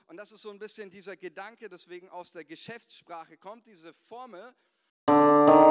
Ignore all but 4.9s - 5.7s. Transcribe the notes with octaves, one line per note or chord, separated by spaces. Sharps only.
D3
D#3